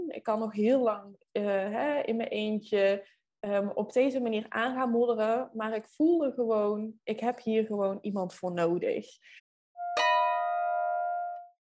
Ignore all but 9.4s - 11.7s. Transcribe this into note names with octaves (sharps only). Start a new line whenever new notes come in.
F5
D#5 B5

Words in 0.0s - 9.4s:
Ik kan nog heel lang uh, hè, in mijn eentje um, op deze manier aan gaan modderen. Maar ik voelde gewoon, ik heb hier gewoon iemand voor nodig.